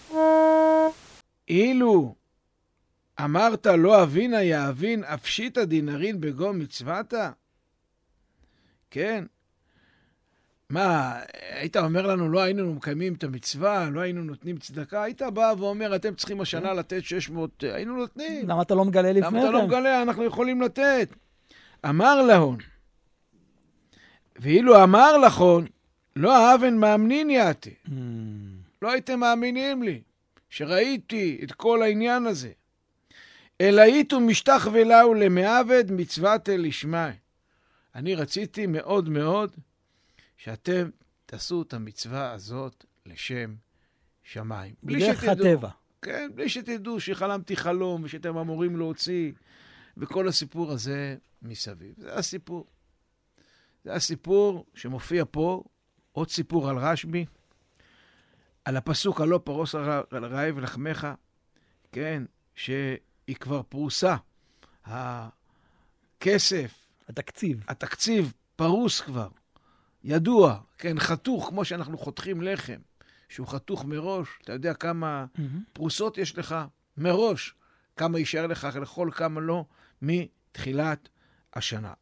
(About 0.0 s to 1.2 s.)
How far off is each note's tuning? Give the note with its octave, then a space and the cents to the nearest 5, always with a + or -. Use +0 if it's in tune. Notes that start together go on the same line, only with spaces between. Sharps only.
D#4 +30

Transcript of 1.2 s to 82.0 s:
אילו אמרת לא אבינה יאבין אפשיתא דינרין בגו מצוותה? כן? מה, היית אומר לנו, לא היינו מקיימים את המצווה, לא היינו נותנים צדקה? היית בא ואומר, אתם צריכים השנה כן. לתת 600, היינו נותנים. למה אתה לא מגלה לפני כן? למה אתה לא מגלה? אנחנו יכולים לתת. אמר להון, ואילו אמר לכון, לא אבן מאמנין יעתי. Mm. לא הייתם מאמינים לי, שראיתי את כל העניין הזה. אלא איתו משתח ולאו למעבד מצוות אל ישמעי. אני רציתי מאוד מאוד שאתם תעשו את המצווה הזאת לשם שמיים. בדרך הטבע. כן, בלי שתדעו שחלמתי חלום ושאתם אמורים להוציא, וכל הסיפור הזה מסביב. זה הסיפור. זה הסיפור שמופיע פה, עוד סיפור על רשב"י, על הפסוק הלא פרוס על רעב לחמך, כן, שהיא כבר פרוסה. הכסף, התקציב. התקציב פרוס כבר. ידוע, כן, חתוך, כמו שאנחנו חותכים לחם, שהוא חתוך מראש, אתה יודע כמה mm-hmm. פרוסות יש לך מראש, כמה יישאר לך לאכול, כמה לא, מתחילת השנה.